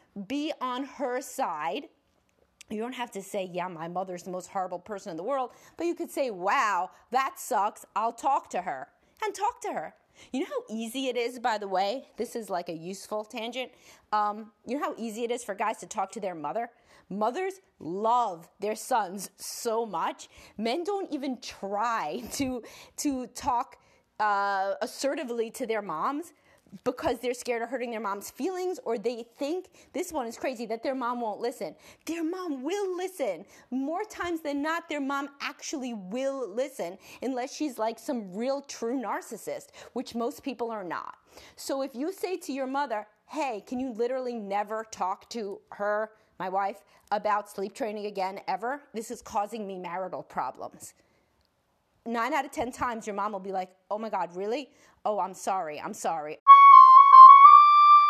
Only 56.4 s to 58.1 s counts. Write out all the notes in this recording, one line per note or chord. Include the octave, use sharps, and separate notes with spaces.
C#6
C6
C#6
C6
C#6
D6